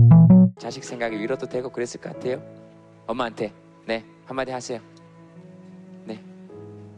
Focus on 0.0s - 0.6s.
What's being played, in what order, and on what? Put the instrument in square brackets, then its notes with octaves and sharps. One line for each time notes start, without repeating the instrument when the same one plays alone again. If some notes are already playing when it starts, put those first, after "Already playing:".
Already playing: [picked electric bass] A#2
E3
F#3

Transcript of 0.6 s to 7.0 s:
자식 생각에 위로도 되고 그랬을 것 같아요. 엄마한테 네 한마디 하세요.